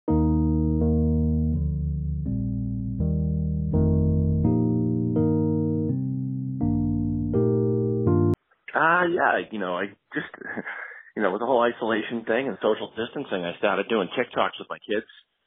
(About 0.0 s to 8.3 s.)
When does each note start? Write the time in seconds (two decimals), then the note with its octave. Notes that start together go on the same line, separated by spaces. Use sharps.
0.08 D#2 D#3 A#3 D#4 A#4
0.80 D#2 D#3 A#3
1.52 D2 D3 F3
2.26 A#1 A#2 G3 C4
2.99 D#2 D#3 G3
3.71 G1 F2 D#3 A3
4.43 A#2 F3 A#3 D#4 G4
5.16 G2 D#3 A#3 D#4 A#4
5.88 C3 G3 C4
6.61 A1 G2 D#3 A#3 D4
7.34 A#2 A3 D#4 G4 A#4
8.06 G2 D#3 A#3 D4 F4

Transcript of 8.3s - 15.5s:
Uh, yeah, you know, I just, you know, with the whole isolation thing and social distancing, I started doing TikToks with my kids.